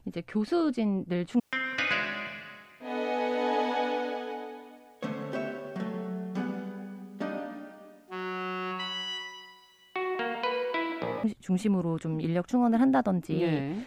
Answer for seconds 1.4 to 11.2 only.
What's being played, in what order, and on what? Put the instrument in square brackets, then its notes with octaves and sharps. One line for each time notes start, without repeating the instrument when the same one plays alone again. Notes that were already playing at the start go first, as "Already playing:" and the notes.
[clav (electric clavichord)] C4
D4 D#4 B4 F5 G#5
G#3 F#4 G#4 C#5 D5 E5
[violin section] B3 D4 A4 D#5 F#5 G#5
[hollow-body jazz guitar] D3 A3 C#4 C5 C#5
B3 G4 C#5 E5
F#3 A3
G3 B3 G#4 F#5
G3 A#3 D4 D#4
[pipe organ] F#3
B5
[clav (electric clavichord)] F#4
A#3
B4
E4
A#1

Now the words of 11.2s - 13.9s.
중심으로 좀 인력 충원을 한다든지 네.